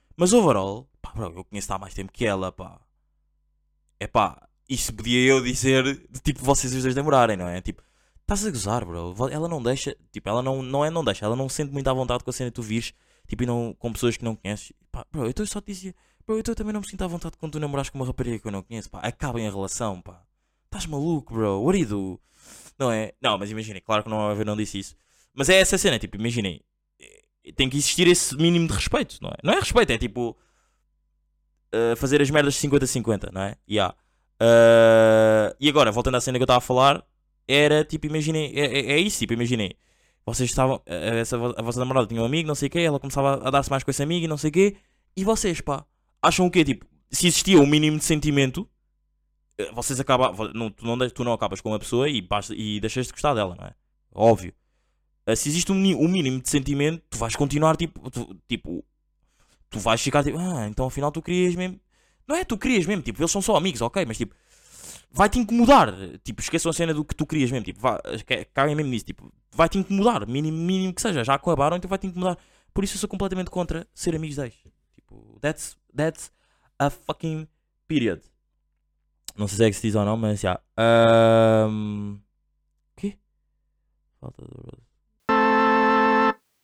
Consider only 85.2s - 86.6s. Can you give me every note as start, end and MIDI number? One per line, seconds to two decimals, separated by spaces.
85.29 86.30 57
85.29 86.30 60
85.29 86.30 69
85.29 86.30 88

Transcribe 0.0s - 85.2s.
Mas overall, pá, bro, eu conheço há mais tempo que ela, pá. É pá, isso podia eu dizer de tipo vocês os dois namorarem, não é? Tipo, estás a gozar, bro. Ela não deixa, tipo, ela não, não é não deixa, ela não se sente muito à vontade com a cena que tu vires, tipo, e não, com pessoas que não conheces. Pá, bro, eu tô- só te dizia, bro, eu também não me sinto à vontade quando tu namoras com uma rapariga que eu não conheço, pá. Acabem a relação, pá. Estás maluco, bro. What you do? Não é? Não, mas imaginem, claro que não, eu não disse isso. Mas é essa cena, tipo, imaginem. eh, Tem que existir esse mínimo de respeito, não é? Não é respeito, é tipo. eh, fazer as merdas de 50-50, não é? Yeah. Eh, e agora, voltando à cena que eu estava a falar, era tipo, imaginem, é, é- é isso, tipo, imaginem. Vocês estavam, eh, essa, a vossa namorada tinha um amigo, não sei o quê, ela começava a dar-se mais com esse amigo e não sei o quê, e vocês, pá, acham o quê? Tipo, se existia um mínimo de sentimento, eh, vocês acabam, não, tu, não, tu não acabas com uma pessoa e, e deixas de gostar dela, não é? Óbvio. Eh, Se existe um, um mínimo de sentimento, tu vais continuar, tipo, tu, tipo, tu vais ficar tipo, ah, então afinal tu querias mesmo. Não é, tu querias mesmo, tipo, eles são só amigos, ok, mas tipo, vai-te incomodar. Tipo, esqueçam a cena do que tu querias mesmo, tipo, vá, ca- caguem mesmo nisso, tipo, vai-te incomodar, mínimo, mínimo que seja, já acabaram, então vai-te incomodar. Por isso eu sou completamente contra ser amigos deles. Tipo, that's, that's a fucking period. Não sei se é que se diz ou não, mas já. O quê? Falta de.